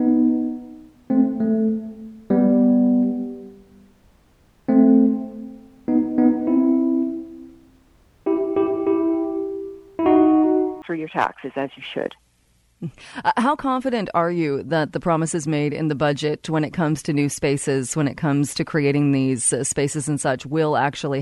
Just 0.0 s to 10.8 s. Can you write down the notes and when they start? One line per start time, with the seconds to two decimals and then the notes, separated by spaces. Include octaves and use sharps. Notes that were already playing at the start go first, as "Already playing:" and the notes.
Already playing: B3 D#4
1.10 A3 C4
1.40 A3
2.30 G3 B3
4.68 A3 C4
5.88 B3 D#4
6.18 B3 D#4
6.47 C4 E4
8.26 E4 G4
8.56 E4 G4
8.87 E4 G4
9.99 E4
10.06 D#4 F#4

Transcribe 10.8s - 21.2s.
through your taxes as you should. Uh, how confident are you that the promises made in the budget when it comes to new spaces, when it comes to creating these uh, spaces and such, will actually